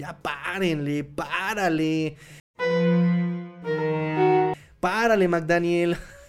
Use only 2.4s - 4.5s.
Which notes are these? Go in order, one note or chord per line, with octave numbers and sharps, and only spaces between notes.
F3 B4
D#3 A#4
F#4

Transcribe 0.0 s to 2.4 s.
Ya párenle, párale.